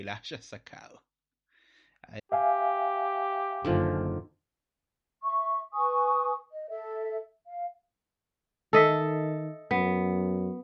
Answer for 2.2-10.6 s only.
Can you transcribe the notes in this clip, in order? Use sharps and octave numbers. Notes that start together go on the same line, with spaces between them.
G4 E5 F5 G#5
F#1 D3 D#3 F3
E5 C#6
B4 G#5 C#6 D#6
D#5
A4 E5
F5
D#3 A4 D#5 E5
F#2 B3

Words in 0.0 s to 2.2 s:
la hayas sacado. A